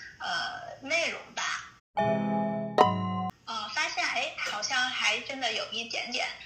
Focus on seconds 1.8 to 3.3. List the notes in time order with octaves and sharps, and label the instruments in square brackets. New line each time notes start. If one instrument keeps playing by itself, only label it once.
[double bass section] C3 E3 G#3 [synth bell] E5 G#5
[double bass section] G#2 F#3 [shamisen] D#5 B5 [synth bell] F#5 C6